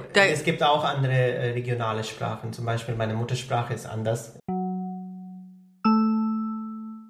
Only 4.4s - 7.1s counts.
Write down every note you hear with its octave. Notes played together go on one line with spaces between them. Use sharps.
F#3
A3 E6